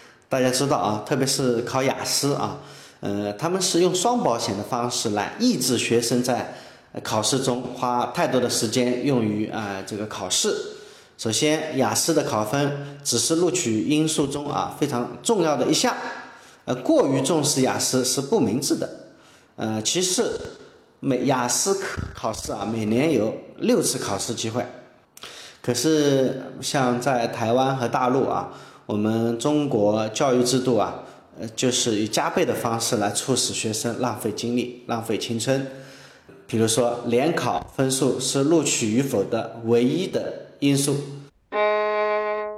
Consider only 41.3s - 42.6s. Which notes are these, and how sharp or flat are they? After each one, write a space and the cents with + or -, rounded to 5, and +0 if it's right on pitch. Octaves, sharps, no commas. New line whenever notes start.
G#3 +30